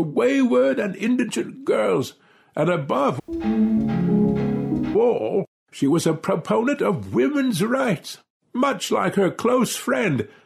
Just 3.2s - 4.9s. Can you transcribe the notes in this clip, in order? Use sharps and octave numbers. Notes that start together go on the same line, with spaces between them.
E4
A3
A3
C#3
F3
G#3
C#3
B3
B3
D#4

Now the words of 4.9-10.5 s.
all, she was a proponent of women's rights, much like her close friend,